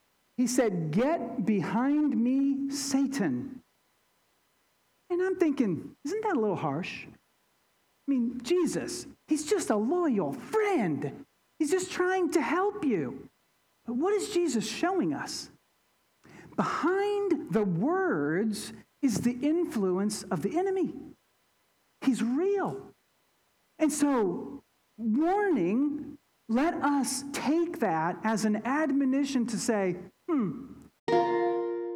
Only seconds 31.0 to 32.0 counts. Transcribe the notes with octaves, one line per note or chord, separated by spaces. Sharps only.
F4 A#4